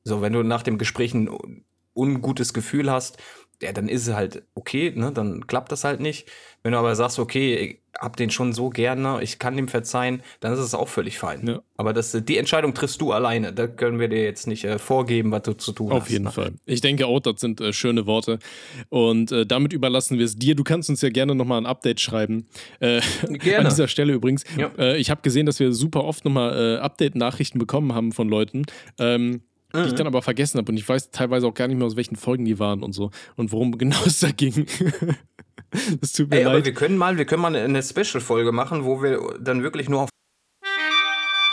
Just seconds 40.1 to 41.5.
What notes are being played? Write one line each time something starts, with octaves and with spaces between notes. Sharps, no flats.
G4
D#4
D6
G5
D6
D6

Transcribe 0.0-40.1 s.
So, wenn du nach dem Gespräch ein ungutes Gefühl hast, ja, dann ist es halt okay, ne, dann klappt das halt nicht. Wenn du aber sagst, okay, ich hab den schon so gerne, ich kann dem verzeihen, dann ist es auch völlig fein. Ja. Aber das, die Entscheidung triffst du alleine. Da können wir dir jetzt nicht äh, vorgeben, was du zu tun hast. Auf jeden ne? Fall. Ich denke auch, das sind äh, schöne Worte. Und äh, damit überlassen wir es dir. Du kannst uns ja gerne nochmal ein Update schreiben. Äh, Gerne. An dieser Stelle übrigens. Ja. Äh, ich habe gesehen, dass wir super oft nochmal äh, Update-Nachrichten bekommen haben von Leuten. Ähm, Die Mhm. ich dann aber vergessen habe und ich weiß teilweise auch gar nicht mehr, aus welchen Folgen die waren und so und worum genau es da ging. Es tut mir Ey, aber leid. wir können mal, wir können mal eine Special-Folge machen, wo wir dann wirklich nur auf